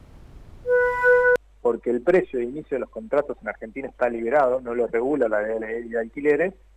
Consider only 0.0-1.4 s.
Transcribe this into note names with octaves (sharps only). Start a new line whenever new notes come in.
B4